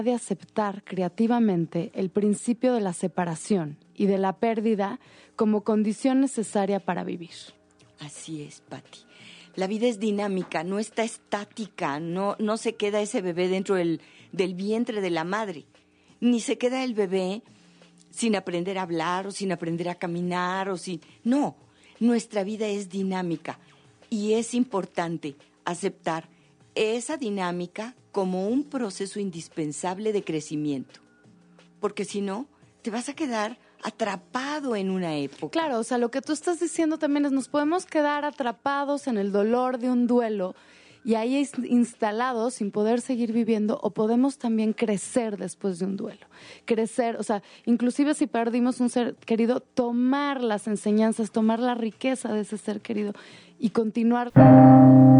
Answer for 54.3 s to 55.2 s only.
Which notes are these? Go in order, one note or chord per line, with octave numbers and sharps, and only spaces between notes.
C3 C4 D4 A#4 D#5 G5